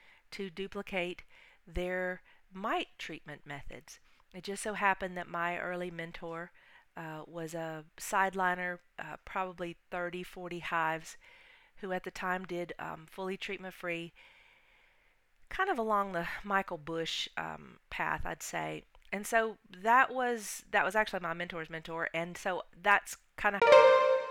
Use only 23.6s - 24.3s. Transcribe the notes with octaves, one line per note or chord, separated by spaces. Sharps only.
A#4
D5
C5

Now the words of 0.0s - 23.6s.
to duplicate their mite treatment methods. It just so happened that my early mentor uh, was a sideliner, uh, probably 30, 40 hives, who at the time did um, fully treatment free kind of along the Michael Bush um, path, I'd say. And so that was that was actually my mentor's mentor, and so that's kind of